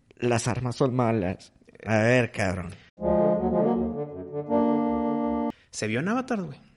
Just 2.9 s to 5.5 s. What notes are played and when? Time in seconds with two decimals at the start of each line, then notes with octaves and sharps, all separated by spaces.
3.00 D2 F3 G#3
3.18 D3
3.37 D#2 F#3
3.49 F3 G#3
3.55 D3
3.61 F#3 A#3
3.74 D#2
3.93 D3
4.11 F#2
4.30 D3
4.49 F#2 A#3 D4
4.67 D3
4.86 D2
5.04 D3
5.23 D2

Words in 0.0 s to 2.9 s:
las armas son malas. A ver, cabrón.